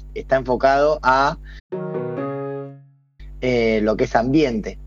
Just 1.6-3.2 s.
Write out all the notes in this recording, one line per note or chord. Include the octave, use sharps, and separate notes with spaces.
D#3 F#3
B2 B3
C#3 C#4 G#4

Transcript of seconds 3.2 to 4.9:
eh, lo que es ambiente.